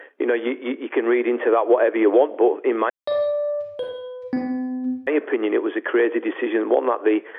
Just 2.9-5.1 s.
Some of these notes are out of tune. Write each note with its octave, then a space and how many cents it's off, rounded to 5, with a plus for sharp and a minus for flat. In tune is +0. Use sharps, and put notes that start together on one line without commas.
D5 +0
B4 +30
C4 -45